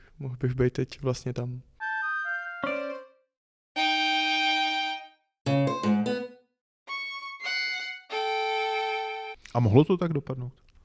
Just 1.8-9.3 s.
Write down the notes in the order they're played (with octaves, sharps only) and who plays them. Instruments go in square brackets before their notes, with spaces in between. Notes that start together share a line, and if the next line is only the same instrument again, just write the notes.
[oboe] A5 [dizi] G6
[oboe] D#6
F5
[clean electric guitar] C#4 D5 [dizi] C5
[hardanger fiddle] D#4 G5
[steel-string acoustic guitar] C#3
C5
G#2
B3
[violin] C#6
F#5 C7
A4 G5